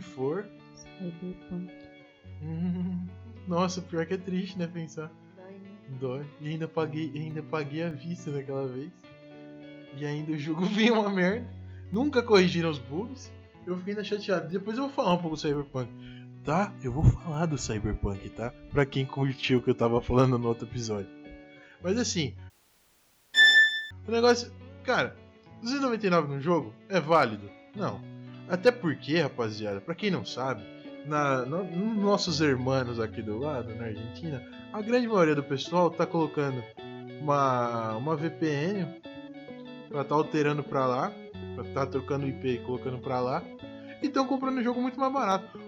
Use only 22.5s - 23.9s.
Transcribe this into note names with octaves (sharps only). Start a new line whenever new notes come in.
A6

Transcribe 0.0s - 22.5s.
for. Cyberpunk. Nossa, pior que é triste, né? Pensar. Dói, né? Dói. E ainda paguei, ainda paguei a vista daquela vez. E ainda o jogo veio uma merda. Nunca corrigiram os bugs. Eu fiquei ainda chateado. Depois eu vou falar um pouco do Cyberpunk. Tá? Eu vou falar do Cyberpunk, tá? Pra quem curtiu o que eu tava falando no outro episódio. Mas assim,